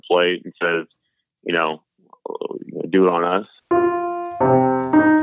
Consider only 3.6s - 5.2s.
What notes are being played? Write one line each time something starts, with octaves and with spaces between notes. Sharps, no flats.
F4
C3
D#4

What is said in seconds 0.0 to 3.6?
plate and says, you know, do it on us.